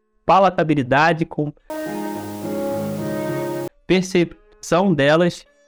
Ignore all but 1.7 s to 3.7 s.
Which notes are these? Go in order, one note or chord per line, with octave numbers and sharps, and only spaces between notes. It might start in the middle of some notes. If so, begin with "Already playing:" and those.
Already playing: D#4
F3 G#3 F4 G#4
G#2 G#3 D#4 G#4
F3 G#3 C#4 D#4 G#4
G#2 D#3 G#3
C#3 F3 G#3 D#4
C#3 F3 G#3 C#4